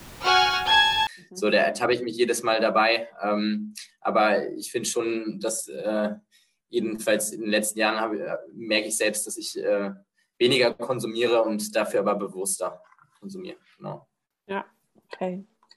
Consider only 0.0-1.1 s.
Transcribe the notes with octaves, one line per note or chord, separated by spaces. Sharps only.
F#4 F#5 G#5 F6
G#5 A5 G#6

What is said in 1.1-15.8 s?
Mhm. So, da ertappe ich mich jedes Mal dabei. Ähm, aber ich finde schon, dass äh, jedenfalls in den letzten Jahren habe, äh, merke ich selbst, dass ich äh, weniger konsumiere und dafür aber bewusster konsumiere. Genau. Ja, okay.